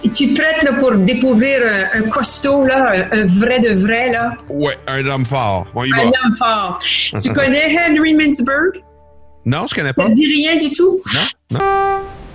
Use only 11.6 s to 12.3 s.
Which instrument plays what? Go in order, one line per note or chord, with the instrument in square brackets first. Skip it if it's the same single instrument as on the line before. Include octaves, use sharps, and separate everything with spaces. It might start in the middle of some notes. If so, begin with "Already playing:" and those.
Already playing: [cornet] G4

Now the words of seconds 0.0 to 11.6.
Tu es prête là, pour découvrir un, costaud, là, un, vrai de vrai? là? Oui, un homme fort. un homme fort. tu connais Henry Mintzberg? Non, je connais pas. Ça ne dit rien du tout? Non.